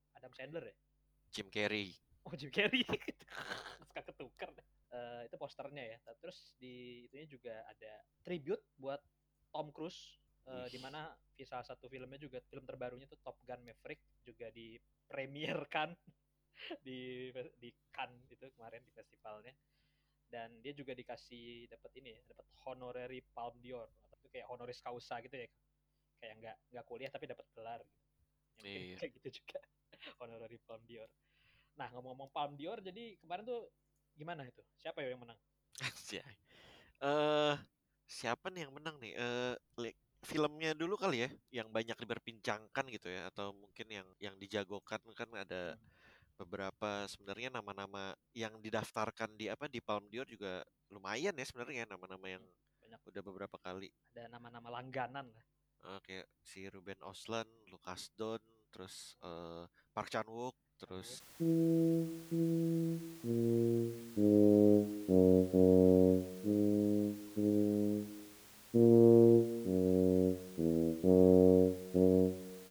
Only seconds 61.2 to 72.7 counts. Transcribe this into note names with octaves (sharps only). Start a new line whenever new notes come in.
E3
E3
A#2
G#2
F#2
F#2
G#2
G#2
A#2
F#2
E2
F#2
F#2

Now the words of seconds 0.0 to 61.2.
Adam Sandler ya. Jim Carrey. Oh Jim Carrey suka ketuker deh. Eh, itu posternya ya terus di itunya juga ada tribute buat Tom Cruise eh, di mana salah satu filmnya juga film terbarunya tuh Top Gun Maverick juga dipremierkan di di Cannes itu kemarin di festivalnya dan dia juga dikasih dapat ini ya dapat honorary Palme d'Or atau itu kayak honoris causa gitu ya kayak nggak nggak kuliah tapi dapat gelar gitu. Ya, mungkin Iya. kayak gitu juga honorary Palme d'Or Nah ngomong-ngomong Palme d'Or, jadi kemarin tuh gimana itu? Siapa ya yang menang? Eh siapa nih yang menang nih? Eh li- filmnya dulu kali ya, yang banyak diperbincangkan gitu ya, atau mungkin yang yang dijagokan kan ada beberapa sebenarnya nama-nama yang didaftarkan di apa di Palme d'Or juga lumayan ya sebenarnya nama-nama yang Banyak udah beberapa kali. ada nama-nama langganan lah. Eh, kayak si Ruben Ostlund, Lucas Don, terus eh, Park Chan Wook, terus Wook.